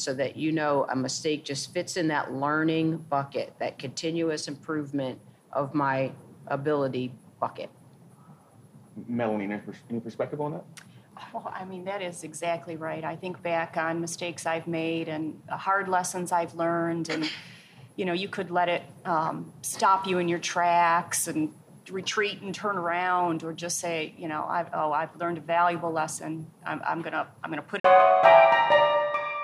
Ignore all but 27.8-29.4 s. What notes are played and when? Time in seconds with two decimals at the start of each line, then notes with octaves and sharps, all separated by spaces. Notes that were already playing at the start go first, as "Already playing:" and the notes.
27.84 C#5 F#5 C6 D#6
27.98 E5 D#6
28.23 E5 G5 G#5 A#5 D6
28.52 A#5
28.70 D5 A#5
29.14 D6